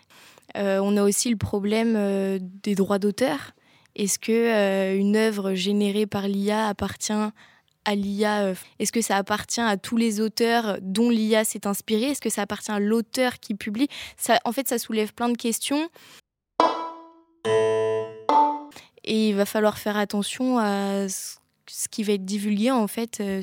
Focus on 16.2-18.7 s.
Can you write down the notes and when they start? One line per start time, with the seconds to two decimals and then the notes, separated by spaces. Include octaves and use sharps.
16.60 E4
17.45 A2
18.29 D4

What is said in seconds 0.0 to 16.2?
Euh, On a aussi le problème des droits d'auteur. Est-ce que euh, une œuvre générée par l'IA appartient à l'IA euh, Est-ce que ça appartient à tous les auteurs dont l'IA s'est inspirée? Est-ce que ça appartient à l'auteur qui publie? Ça, En fait, ça soulève plein de questions